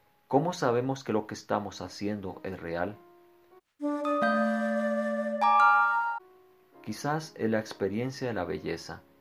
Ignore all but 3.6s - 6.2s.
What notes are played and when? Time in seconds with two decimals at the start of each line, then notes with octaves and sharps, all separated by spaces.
3.81 D4
4.05 D5 D#6
4.22 A3 D5 F5 G6
5.41 G#5 A#5 D6
5.60 A#5 F6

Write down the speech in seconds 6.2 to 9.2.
Quizás es la experiencia de la belleza,